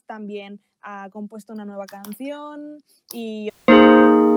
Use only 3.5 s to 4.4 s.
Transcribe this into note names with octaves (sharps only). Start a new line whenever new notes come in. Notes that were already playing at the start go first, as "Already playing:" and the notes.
A#3 D#4 G#4 C5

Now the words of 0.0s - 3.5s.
también ha compuesto una nueva canción y